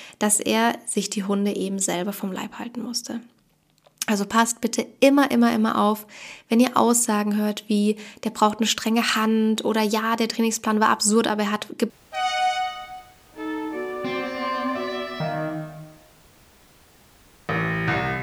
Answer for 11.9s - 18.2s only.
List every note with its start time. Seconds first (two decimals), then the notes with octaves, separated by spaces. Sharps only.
12.13 D#5 F#5
13.35 D#4 A4
13.73 B3 F#4 D5
14.05 C4
14.39 C6
14.75 F#4 E5
15.20 D#3 F5
17.49 A1
17.88 C2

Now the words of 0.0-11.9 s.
dass er sich die Hunde eben selber vom Leib halten musste. Also passt bitte immer, immer, immer auf, wenn ihr Aussagen hört wie, der braucht eine strenge Hand oder ja, der Trainingsplan war absurd, aber er hat